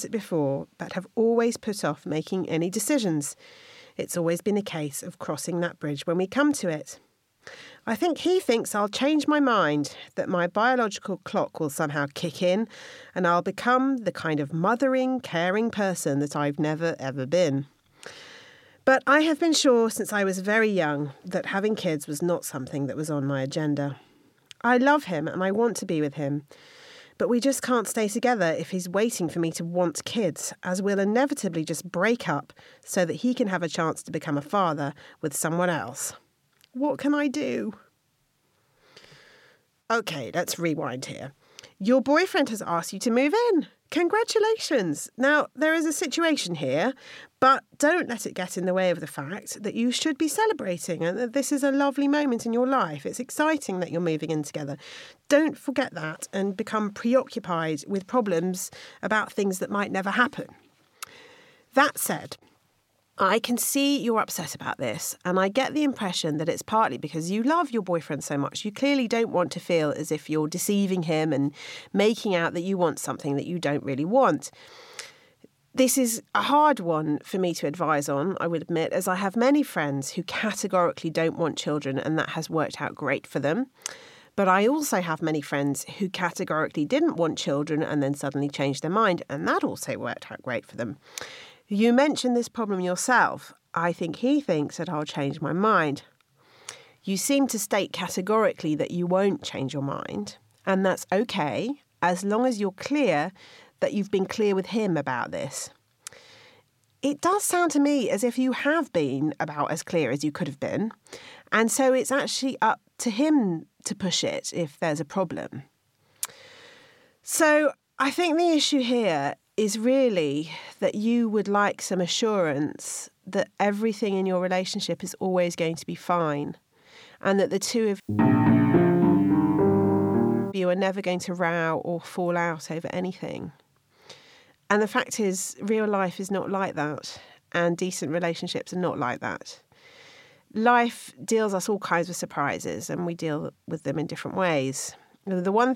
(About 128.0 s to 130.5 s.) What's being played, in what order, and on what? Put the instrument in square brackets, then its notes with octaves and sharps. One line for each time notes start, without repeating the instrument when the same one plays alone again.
[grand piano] G#2
[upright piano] A#1 [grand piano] C3
[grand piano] A#2
D#3
[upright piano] A#1 [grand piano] C#3
[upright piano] F3
G2
D#3
[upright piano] G#1 [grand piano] G3
[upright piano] D#3
A#2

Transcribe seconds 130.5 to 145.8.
you are never going to row or fall out over anything. And the fact is, real life is not like that, and decent relationships are not like that. Life deals us all kinds of surprises, and we deal with them in different ways. The one